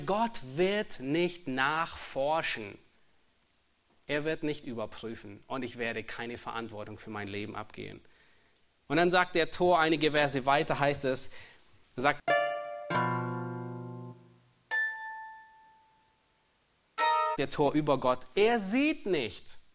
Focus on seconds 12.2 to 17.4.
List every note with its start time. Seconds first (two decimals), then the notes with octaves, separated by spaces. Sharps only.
12.28 D5 F5
12.90 B2 F3
14.71 A5
16.98 A4 A#4 D#5 A#5